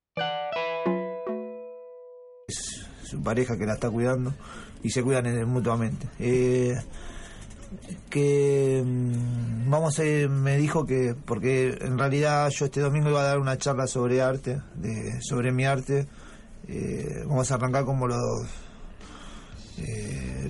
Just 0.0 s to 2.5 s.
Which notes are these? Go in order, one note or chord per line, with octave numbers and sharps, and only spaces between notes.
E3 D5 F#5 F#6
B4 E5
F#3 C#4 F4
A3 F#4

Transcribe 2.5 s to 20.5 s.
es su pareja que la está cuidando y se cuidan mutuamente eh, que mm, vamos a me dijo que porque en realidad yo este domingo iba a dar una charla sobre arte de, sobre mi arte. Eh, vamos a arrancar como los eh,